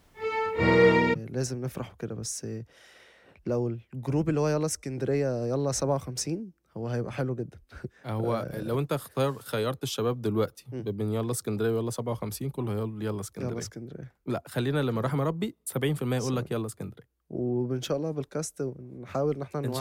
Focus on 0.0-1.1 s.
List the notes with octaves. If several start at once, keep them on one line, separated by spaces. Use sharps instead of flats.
A4
E2 B2 F#3 A#4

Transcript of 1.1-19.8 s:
آه، لازم نفرح وكده. بس لو ال group اللي هو يلا اسكندرية يلا 57 هو هيبقى حلو جدا. هو آه. لو انت اختار خيرت الشباب دلوقتي. بين يلا اسكندرية ويلا 57 كله هيقول يلا يلا اسكندرية. اسكندرية. لا خلينا لما رحم ربي 70% يقول لك يلا اسكندرية. وإن شاء الله بال cast نحاول إن إحنا إن نوعي.